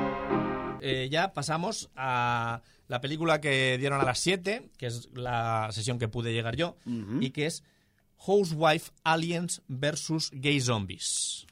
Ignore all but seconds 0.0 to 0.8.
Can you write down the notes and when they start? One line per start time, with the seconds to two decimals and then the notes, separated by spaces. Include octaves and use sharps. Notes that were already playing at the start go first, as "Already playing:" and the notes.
Already playing: C#3 G#3 C#4 G4 C5
0.30 C3 F3 G#3 C4 D#4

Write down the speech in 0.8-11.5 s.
eh, ya pasamos a la película que dieron a las 7, que es la sesión que pude llegar yo, y que es Housewife Aliens versus Gay Zombies.